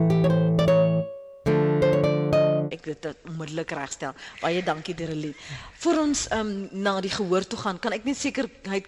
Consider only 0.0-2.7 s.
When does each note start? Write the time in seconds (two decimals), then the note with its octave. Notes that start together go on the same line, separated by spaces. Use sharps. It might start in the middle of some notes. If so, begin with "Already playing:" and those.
Already playing: A2 E3 A3
0.10 G4
0.24 C#5
0.30 C5
0.59 D5
0.68 C#5
1.46 D3 F3 A3
1.82 C5
1.93 C#5
2.04 D5
2.33 D#5